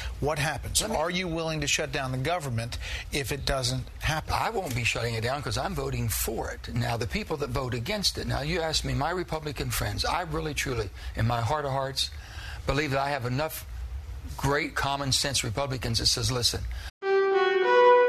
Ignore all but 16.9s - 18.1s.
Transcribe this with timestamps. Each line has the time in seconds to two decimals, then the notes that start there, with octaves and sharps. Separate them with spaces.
17.03 G4
17.34 F#4
17.64 B4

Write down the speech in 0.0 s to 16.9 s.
What happens? Me, Are you willing to shut down the government if it doesn't happen? I won't be shutting it down because I'm voting for it. Now, the people that vote against it. Now, you ask me, my Republican friends. I really, truly, in my heart of hearts, believe that I have enough great common sense Republicans that says, listen,